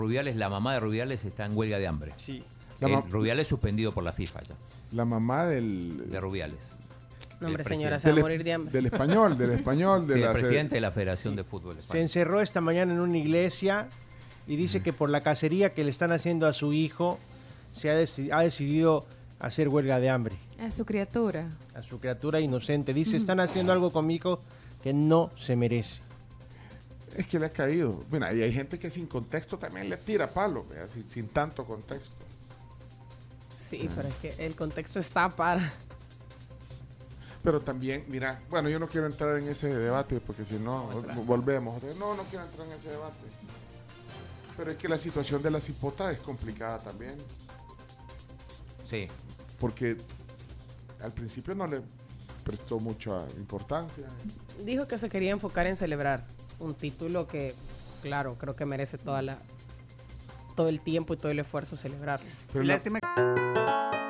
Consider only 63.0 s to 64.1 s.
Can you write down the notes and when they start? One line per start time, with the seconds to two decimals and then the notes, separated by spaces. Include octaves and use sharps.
63.03 F4
63.17 B2
63.36 B4
63.55 A3
63.67 C#4
63.92 D#5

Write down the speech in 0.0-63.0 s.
Rubiales, la mamá de Rubiales está en huelga de hambre. Sí. La Eh, Rubiales suspendido por la FIFA ya, La mamá del... de Rubiales. No, hombre, señora, se va a del, morir de hambre. del español, del español, de Sí, la... el presidente de la Federación de Fútbol Se encerró esta mañana en una iglesia y dice que por la cacería que le están haciendo a su hijo, se ha, deci- ha decidido hacer huelga de hambre. A su criatura. A su criatura inocente. Dice, están haciendo algo con mi hijo que no se merece. Es que le ha caído. Mira, y hay gente que sin contexto también le tira palo, ¿verdad? sin, sin tanto contexto. Sí, pero es que el contexto está para. Pero también, mira, bueno, yo no quiero entrar en ese debate porque si no, volvemos. No, no quiero entrar en ese debate. Pero es que la situación de la cipota es complicada también. Sí. Porque al principio no le prestó mucha importancia. Dijo que se quería enfocar en celebrar un título que, claro, creo que merece toda la todo el tiempo y todo el esfuerzo celebrarlo. Pero lástima